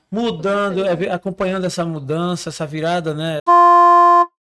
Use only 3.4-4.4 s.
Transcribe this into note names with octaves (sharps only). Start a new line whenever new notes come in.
F4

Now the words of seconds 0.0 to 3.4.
mudando, é, acompanhando essa mudança, essa virada, né?